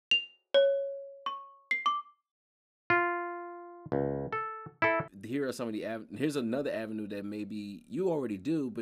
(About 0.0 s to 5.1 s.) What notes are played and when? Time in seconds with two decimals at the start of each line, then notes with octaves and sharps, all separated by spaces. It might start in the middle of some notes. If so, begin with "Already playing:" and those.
0.11 F7
0.54 C#5
1.26 C#6
1.71 C7
1.86 D6
2.90 F4
3.92 C#2
4.33 A4
4.82 E4 A4